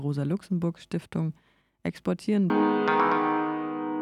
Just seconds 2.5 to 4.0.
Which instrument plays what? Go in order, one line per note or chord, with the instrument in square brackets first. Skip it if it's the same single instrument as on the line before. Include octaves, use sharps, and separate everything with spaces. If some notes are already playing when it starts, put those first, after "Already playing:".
Already playing: [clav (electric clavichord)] D#3 [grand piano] G#3 B3 D#4
[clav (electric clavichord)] D#3
E3
D#3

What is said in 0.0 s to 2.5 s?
Rosa-Luxemburg-Stiftung exportieren